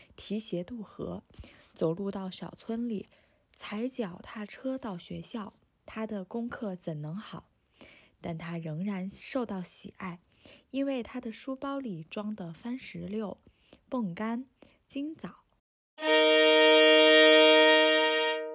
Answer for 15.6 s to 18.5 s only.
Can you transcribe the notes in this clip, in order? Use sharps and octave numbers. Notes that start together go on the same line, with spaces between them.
D#4 A#4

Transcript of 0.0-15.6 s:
提鞋渡河，走路到小村里，踩脚踏车到学校。他的功课怎能好？但他仍然受到喜爱，因为他的书包里装的番石榴、泵干、金枣。